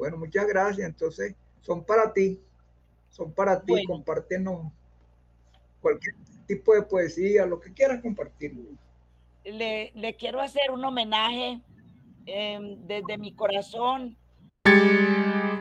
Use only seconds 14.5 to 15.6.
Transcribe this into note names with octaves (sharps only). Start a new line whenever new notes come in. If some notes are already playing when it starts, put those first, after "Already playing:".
G3 G#3 G4 G#6 A6 C#7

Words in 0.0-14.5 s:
Bueno, muchas gracias. Entonces, son para ti. Son para ti. Bueno. Compártenos cualquier tipo de poesía, lo que quieras compartir. le, le quiero hacer un homenaje eh, desde mi corazón